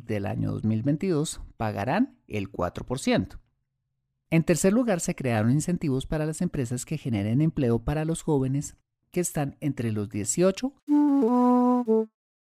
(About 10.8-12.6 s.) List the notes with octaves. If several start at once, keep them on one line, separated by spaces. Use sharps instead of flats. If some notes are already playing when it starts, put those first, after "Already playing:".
D4
C#4
A3
B3
A3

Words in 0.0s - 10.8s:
del año 2022 pagarán el 4%. En tercer lugar, se crearon incentivos para las empresas que generen empleo para los jóvenes que están entre los 18